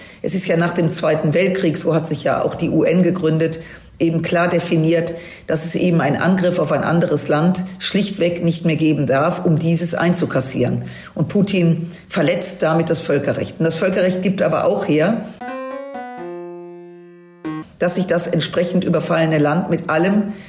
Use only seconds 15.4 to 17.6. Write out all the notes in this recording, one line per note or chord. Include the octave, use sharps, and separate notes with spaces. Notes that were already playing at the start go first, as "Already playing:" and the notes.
B3
C4
C#4
B3
F3
D#3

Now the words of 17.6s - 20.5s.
dass sich das entsprechend überfallene Land mit allem,